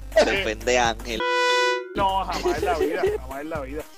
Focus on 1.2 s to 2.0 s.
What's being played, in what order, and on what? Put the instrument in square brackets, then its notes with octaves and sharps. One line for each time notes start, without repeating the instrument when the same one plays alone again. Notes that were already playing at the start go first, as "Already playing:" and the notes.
Already playing: [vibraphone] F4 [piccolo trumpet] B4
[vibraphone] F#4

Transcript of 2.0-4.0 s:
No, jamás en la vida, jamás en la vida.